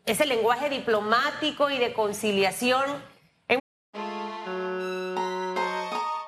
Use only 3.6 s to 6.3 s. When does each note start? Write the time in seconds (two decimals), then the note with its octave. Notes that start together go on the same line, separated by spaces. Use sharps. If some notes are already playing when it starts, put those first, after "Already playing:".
3.95 G#3 A3 F4
4.46 F#3
4.79 E6
5.17 A#5 C6 B6
5.56 C5 D#5 A5 A#5 C#6
5.92 A#5 D#6